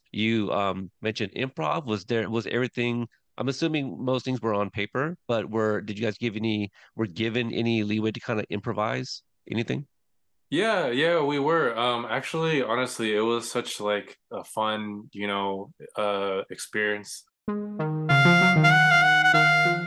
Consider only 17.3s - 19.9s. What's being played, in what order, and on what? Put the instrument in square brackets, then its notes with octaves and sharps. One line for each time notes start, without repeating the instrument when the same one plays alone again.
[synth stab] G#3
D#3
[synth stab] C#3 [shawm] F5
[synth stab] F3
F#3
D#3
[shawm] F5
F#5
F5
F#5
F#5
[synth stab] D#3 [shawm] F5
[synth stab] F3